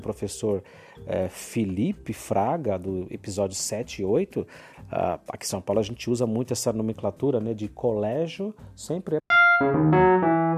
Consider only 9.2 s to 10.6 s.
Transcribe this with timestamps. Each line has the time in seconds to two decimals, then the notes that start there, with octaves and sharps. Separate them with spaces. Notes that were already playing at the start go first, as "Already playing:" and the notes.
9.30 F5
9.61 C#3
9.74 D#2
9.92 F#3
10.22 E3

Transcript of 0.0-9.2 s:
o professor é, Felipe Fraga, do episódio 7 e 8, uh, aqui em São Paulo a gente usa muito essa nomenclatura né, de colégio, sempre é